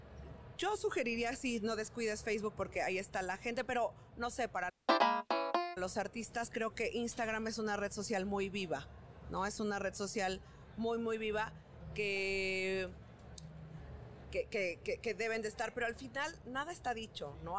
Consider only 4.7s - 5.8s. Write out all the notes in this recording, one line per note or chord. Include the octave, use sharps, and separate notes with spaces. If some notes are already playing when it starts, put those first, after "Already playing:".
D4 E4 G4 A4 C5
G#3 A#3 B5
E3 C#4
F4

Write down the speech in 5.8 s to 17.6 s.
los artistas creo que Instagram es una red social muy viva, ¿no? Es una red social muy, muy viva que, que, deben de estar, pero al final nada está dicho, ¿no?